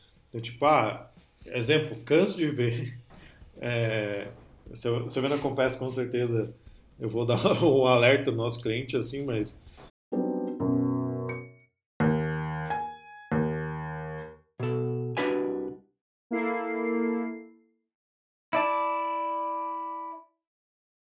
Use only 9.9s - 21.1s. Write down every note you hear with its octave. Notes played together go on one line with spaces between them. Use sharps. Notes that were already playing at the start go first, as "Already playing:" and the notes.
F#3 G3 B3 C4 D4 D#4
F#2 B2
C#7
D#2
G#5
D#2
B2 A4
C2 D4 F#4 B4 D#5 G#5
A#3 E4 A4 C7
E4 D5 A5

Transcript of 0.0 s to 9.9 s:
Então, tipo, ah, exemplo, canso de ver. É, se, eu, se eu Compass, com certeza eu vou dar um alerta no nosso cliente, assim, mas